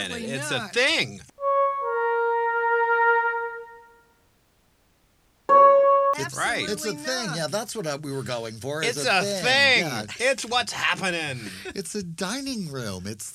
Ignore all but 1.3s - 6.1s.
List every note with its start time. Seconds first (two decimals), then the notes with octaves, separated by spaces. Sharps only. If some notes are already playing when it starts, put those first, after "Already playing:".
1.41 C#5
1.84 A#4
5.49 C#5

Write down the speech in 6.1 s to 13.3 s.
right. It's a Absolutely thing. Yeah, that's what uh, we were going for. It's is a thing. Yeah. It's what's happening. It's a dining room. It's